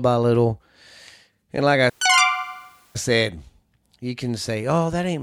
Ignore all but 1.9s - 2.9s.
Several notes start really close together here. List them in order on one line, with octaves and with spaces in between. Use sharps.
F#6 F#5 C6 F6 D6